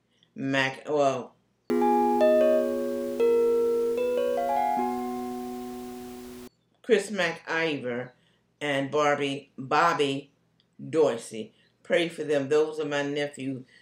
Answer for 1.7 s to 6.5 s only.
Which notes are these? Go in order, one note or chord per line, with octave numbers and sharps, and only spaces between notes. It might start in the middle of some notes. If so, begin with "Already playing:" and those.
Already playing: B3 F4 G#4
G#5
D#5
C#5
A#4
B4
C#5
F5
G#5
F#5
B3 F#4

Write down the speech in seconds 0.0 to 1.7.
Mac. Well,